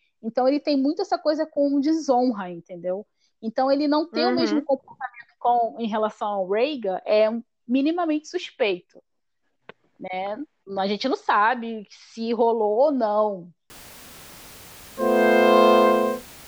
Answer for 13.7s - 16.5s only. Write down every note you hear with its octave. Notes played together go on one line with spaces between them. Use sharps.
A3 B3 F4 C5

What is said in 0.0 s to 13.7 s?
Então ele tem muito essa coisa com desonra, entendeu? Então ele não tem uhum. o mesmo comportamento com, em relação ao Rhaegar, é minimamente suspeito né? A gente não sabe se rolou ou não,